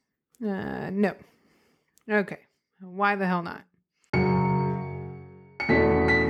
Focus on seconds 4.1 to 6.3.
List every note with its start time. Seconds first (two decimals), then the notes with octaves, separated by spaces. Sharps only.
4.13 F#2 C#3 F#3 C#7
5.60 C#7
5.69 E2 B2 A3 C#4 B6
6.08 B6